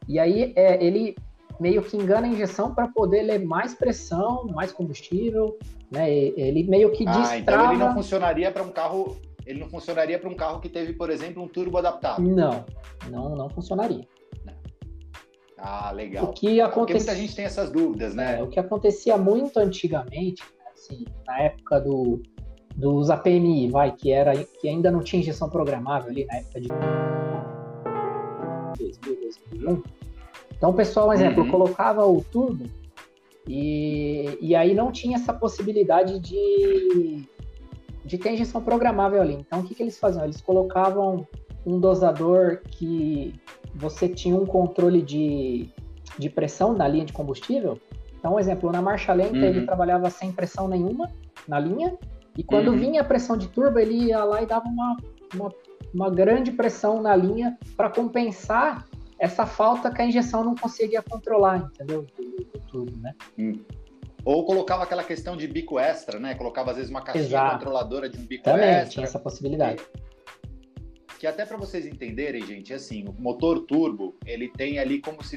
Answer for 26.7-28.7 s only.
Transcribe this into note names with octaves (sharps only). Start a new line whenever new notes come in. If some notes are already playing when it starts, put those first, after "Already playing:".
Already playing: C3 D#3
C3 D#3
A#2
A#2 A4
G#4
G4
G#4
C3 E3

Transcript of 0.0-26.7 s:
e aí é, ele meio que engana a injeção para poder ler mais pressão, mais combustível, né? Ele meio que destrava... Ah, então ele não funcionaria para um carro, ele não funcionaria para um carro que teve, por exemplo, um turbo adaptado. Não, não, não funcionaria. Ah, legal. O que acontecia... Porque muita gente tem essas dúvidas, né? É, o que acontecia muito antigamente assim, na época do, dos APMI, vai, que, era, que ainda não tinha injeção programável ali na época de